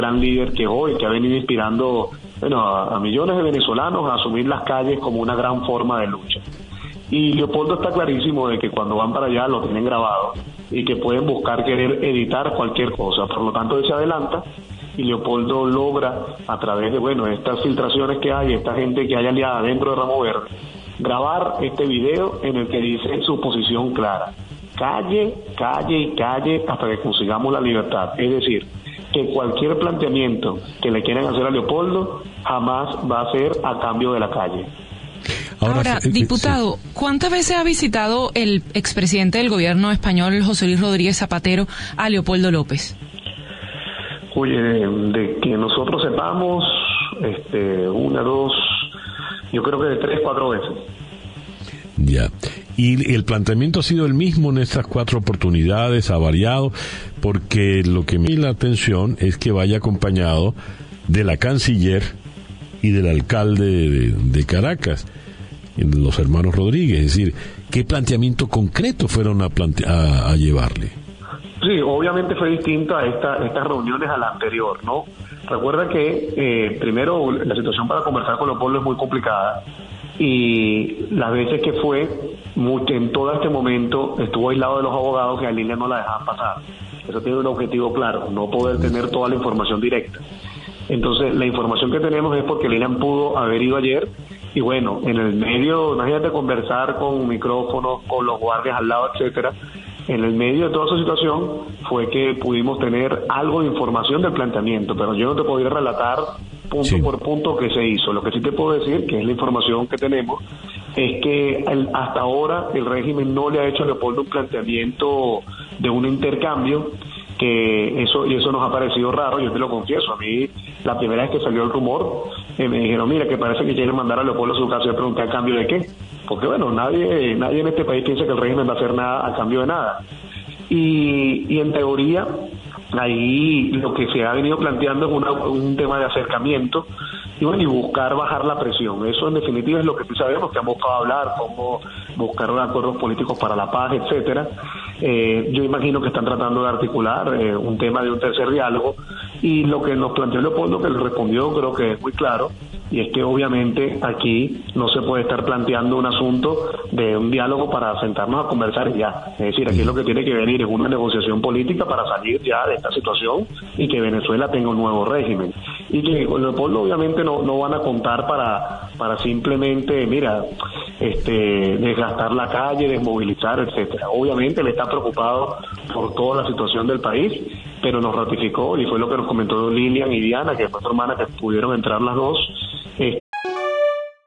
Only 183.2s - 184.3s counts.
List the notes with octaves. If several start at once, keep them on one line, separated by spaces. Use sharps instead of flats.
G#5
F#4
D5